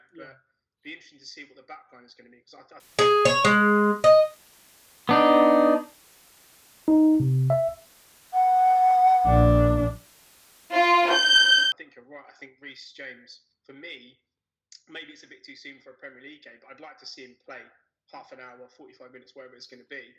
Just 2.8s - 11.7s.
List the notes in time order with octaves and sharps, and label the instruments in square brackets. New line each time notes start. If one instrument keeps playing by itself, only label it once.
[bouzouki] G#4
C#5
G#3
D#5
[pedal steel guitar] B3 D4 D#4
[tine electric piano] D#4
C3
E5
[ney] F#5
[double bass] A#1 D4
[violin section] F4
G6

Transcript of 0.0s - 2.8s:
But Yeah. Be interesting to see what the back line is going to be because I, I